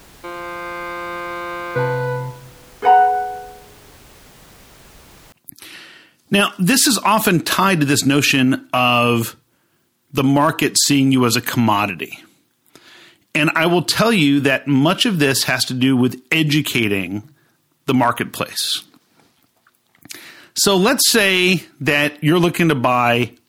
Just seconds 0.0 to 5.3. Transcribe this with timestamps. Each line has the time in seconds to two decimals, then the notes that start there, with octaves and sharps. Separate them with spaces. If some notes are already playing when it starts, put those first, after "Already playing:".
0.24 F3
1.76 C3 B4 A5
2.82 G#4 B4 F#5 A#5